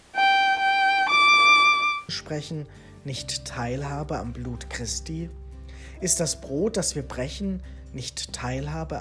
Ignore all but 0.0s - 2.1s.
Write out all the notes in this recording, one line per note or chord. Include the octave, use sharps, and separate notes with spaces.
G5
G5
D6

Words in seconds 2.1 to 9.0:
sprechen, nicht Teilhabe am Blut Christi? Ist das Brot, das wir brechen, nicht Teilhabe